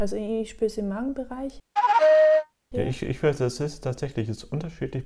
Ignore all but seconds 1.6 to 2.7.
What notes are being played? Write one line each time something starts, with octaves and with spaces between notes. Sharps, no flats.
G#5
B5
G#5
A#5
D#5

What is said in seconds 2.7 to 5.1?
Ja, ich, ich weiß, das ist tatsächlich ist unterschiedlich.